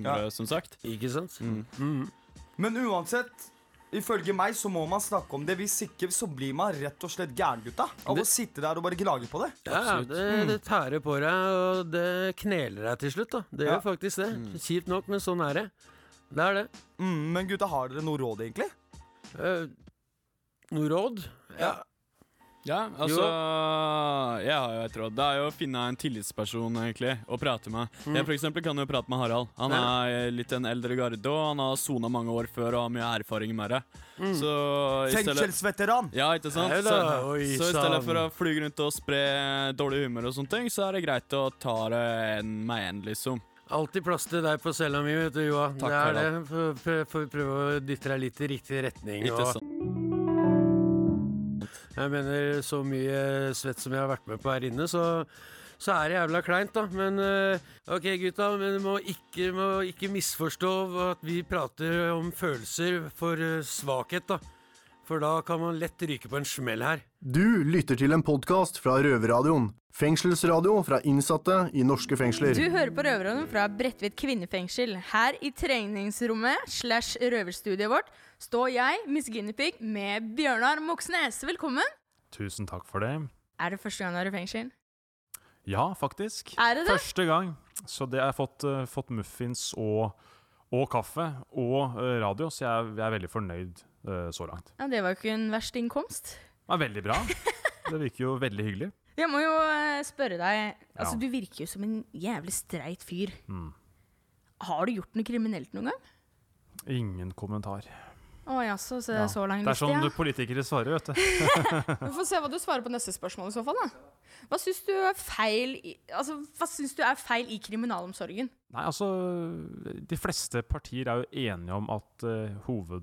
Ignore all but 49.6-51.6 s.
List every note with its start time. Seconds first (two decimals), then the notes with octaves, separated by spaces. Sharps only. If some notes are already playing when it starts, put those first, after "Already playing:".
49.62 D4
49.70 E4
49.80 E2 B2 F#3 F#4
49.96 E4
50.12 F#4
50.28 E4
50.38 E4
50.44 E2 B2 F#3 D4
51.07 F#2 C#3 G#3